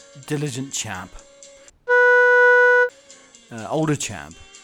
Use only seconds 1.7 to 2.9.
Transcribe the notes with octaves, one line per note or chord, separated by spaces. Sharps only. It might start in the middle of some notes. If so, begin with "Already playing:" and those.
B4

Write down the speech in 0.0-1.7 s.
diligent chap,